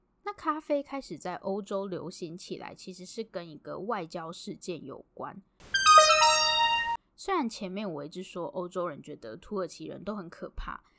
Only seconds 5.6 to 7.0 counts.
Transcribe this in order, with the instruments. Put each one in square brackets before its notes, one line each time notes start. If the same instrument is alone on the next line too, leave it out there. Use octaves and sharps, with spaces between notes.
[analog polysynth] G6
D#6
D#5
E6
A#5